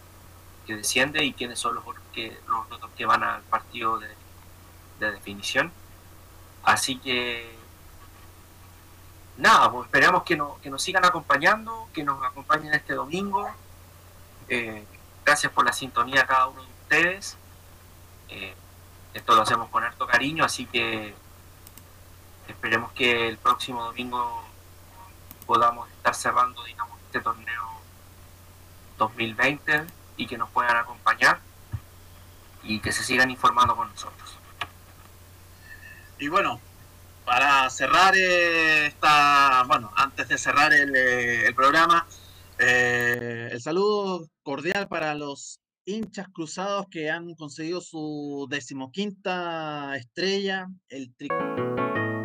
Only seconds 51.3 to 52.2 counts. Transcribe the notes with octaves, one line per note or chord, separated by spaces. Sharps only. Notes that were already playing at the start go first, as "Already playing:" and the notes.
Already playing: E3 B3 B4 C#5
A3 C#4
B2
A3 C#4
A2 D#5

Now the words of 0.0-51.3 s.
que desciende y quiénes son los que, los otros que van al partido de, definición. Así que, nada, pues esperamos que, que nos sigan acompañando, que nos acompañen este domingo. Eh, gracias por la sintonía cada uno de ustedes. Eh, esto lo hacemos con harto cariño, así que esperemos que el próximo domingo podamos estar cerrando, digamos, este torneo 2020 y que nos puedan acompañar y que se sigan informando con nosotros. Y bueno, para cerrar esta, bueno, antes de cerrar el, eh, programa, eh, el saludo cordial para los hinchas cruzados que han conseguido su decimoquinta estrella, el,